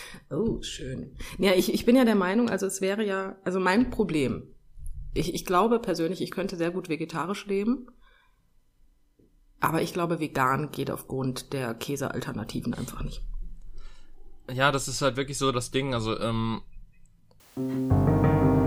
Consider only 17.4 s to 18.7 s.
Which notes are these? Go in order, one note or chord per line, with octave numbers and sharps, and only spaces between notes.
C3
C3
G1
D#3
D#3
C3